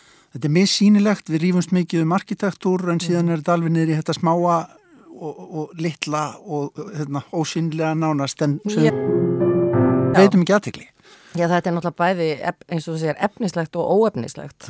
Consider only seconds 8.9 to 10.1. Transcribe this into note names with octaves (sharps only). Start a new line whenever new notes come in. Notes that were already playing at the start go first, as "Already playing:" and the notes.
Already playing: C3 G#4
F3
F3 D5
C3